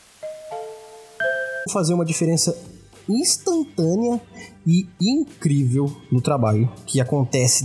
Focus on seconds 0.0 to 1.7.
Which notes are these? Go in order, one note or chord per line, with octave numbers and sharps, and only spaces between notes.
D#5
A4 F5 A5
C5 E5 G6